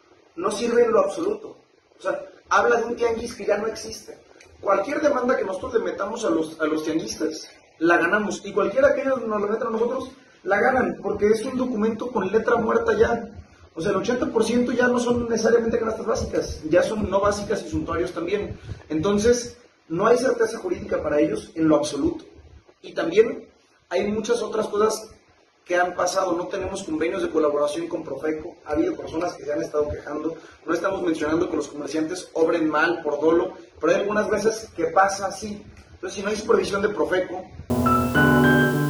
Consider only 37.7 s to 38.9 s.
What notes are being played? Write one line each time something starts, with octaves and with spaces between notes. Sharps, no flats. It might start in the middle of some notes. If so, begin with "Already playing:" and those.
Already playing: F#1 E2 B2
E6
E1 E2 D3 F#6
G6
D3